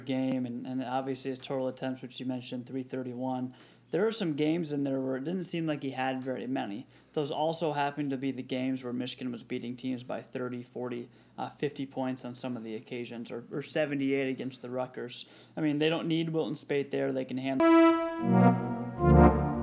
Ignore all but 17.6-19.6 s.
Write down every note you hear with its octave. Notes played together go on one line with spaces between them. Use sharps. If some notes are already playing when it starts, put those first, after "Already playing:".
Already playing: E4
B2 F#3 A#3
D2 D3 F3 A#3 F4